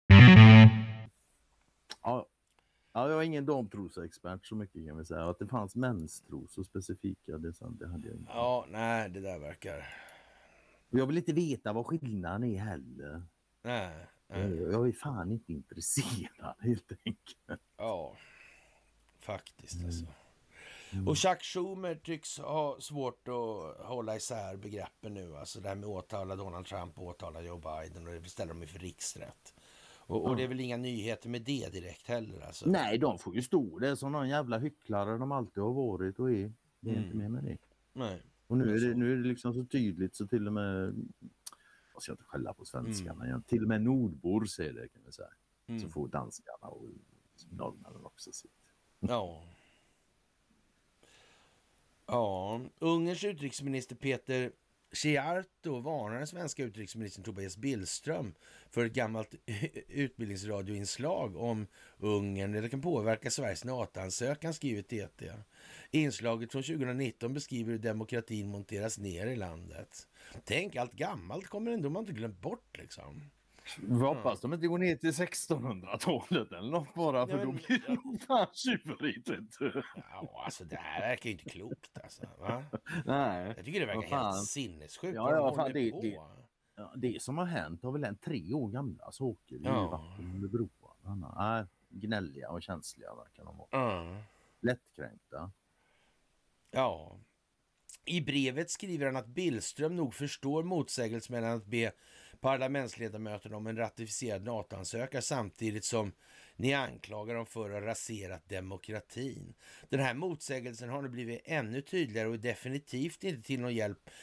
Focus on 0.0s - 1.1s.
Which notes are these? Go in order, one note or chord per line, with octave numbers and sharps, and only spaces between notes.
G2
B2
F#3
A2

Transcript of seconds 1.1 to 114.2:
Ja. Ja, jag är ingen damtrosa-expert så mycket kan vi säga. Att det fanns menstrosor specifika, det, sant, det hade jag inte. ja, nej, det där verkar... Jag vill inte veta vad skillnaden är heller. Nej, nej. Jag, är fan inte intresserad helt enkelt. ja, faktiskt Mm. alltså. Och Chuck Schumer tycks ha svårt att hålla isär begreppen nu. Alltså det här med åtala Donald Trump och åtala Joe Biden och det ställer de inför riksrätt. Och, och det är väl inga nyheter med det direkt heller. Alltså. Nej, de får ju stå där som någon jävla hycklare de alltid har varit och är. Det är Mm. inte mer med det. Nej. Och nu är Så. det, nu är det liksom så tydligt så till och med, jag ska inte skälla på svenskarna, igen, till och med nordbor ser det kan vi säga. Så Mm. får danskarna och norrmännen också sitt. Ja. Ja, Ungerns utrikesminister Peter Chiarto varnar den svenska utrikesministern Tobias Billström för ett gammalt utbildningsradioinslag om Ungern. Det kan påverka Sveriges NATO-ansökan, skriver TT. Inslaget från 2019 beskriver hur demokratin monteras ner i landet. Tänk, allt gammalt kommer ändå man inte glömt bort liksom. Vi hoppas de inte går ner till 1600-talet eller något bara för men, då blir det nog fan tjurigt. Ja, alltså det här verkar ju inte klokt alltså. Va? Nej. Jag tycker det verkar helt sinnessjukt. Ja, ja, fan, det, det, ja, det som har hänt har väl hänt tre år gamla saker i ja. vatten under broarna. Nej, gnälliga och känsliga verkar de vara. Mm. Lättkränkta. Ja, i brevet skriver han att Billström nog förstår motsägelsen mellan att be parlamentsledamöterna om en ratificerad NATO-ansökan samtidigt som ni anklagar dem för att ha raserat demokratin. Den här motsägelsen har nu blivit ännu tydligare och är definitivt inte till någon hjälp